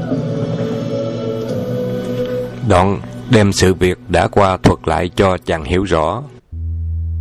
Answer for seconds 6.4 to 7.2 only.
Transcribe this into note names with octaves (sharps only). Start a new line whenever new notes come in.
E2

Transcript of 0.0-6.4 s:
Đoạn đem sự việc đã qua thuật lại cho chàng hiểu rõ.